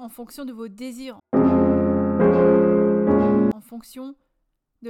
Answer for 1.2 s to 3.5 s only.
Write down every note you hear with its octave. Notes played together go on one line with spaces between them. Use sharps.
F2 C#3 G#3 C4
F3 G#3 C#4 G#4 C5
A#2 G#3 C#4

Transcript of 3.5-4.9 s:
en fonction de